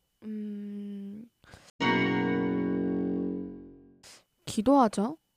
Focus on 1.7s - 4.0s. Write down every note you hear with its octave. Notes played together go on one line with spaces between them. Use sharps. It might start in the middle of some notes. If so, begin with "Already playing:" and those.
F#1 B2 F#4 A#4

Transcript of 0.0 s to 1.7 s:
음,